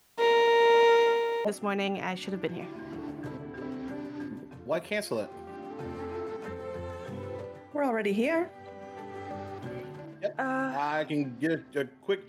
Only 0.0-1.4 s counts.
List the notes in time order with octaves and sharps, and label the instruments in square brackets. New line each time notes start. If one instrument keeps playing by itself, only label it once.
[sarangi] A#4